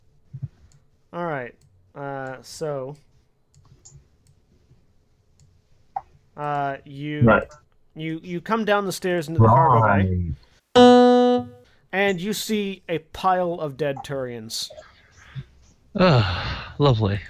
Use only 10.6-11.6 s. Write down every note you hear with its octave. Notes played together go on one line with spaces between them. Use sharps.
B3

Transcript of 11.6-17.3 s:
and you see a pile of dead Turians. Ah, lovely.